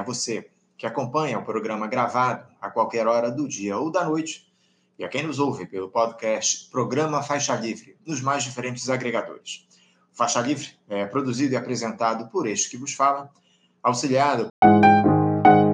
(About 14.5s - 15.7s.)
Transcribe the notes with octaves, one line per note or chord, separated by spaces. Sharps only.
G#2 E3 G#3 F#5
G5
G#2 D#3 G#3
G#2 D#3 G#3 F#5